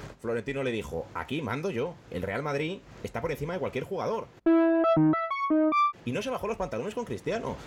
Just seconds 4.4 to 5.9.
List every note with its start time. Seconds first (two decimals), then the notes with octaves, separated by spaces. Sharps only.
4.46 E4
4.84 E5
4.97 D#3
5.13 E5
5.31 C#6
5.50 D#4
5.72 D6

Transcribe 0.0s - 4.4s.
Florentino le dijo: Aquí mando yo. El Real Madrid está por encima de cualquier jugador.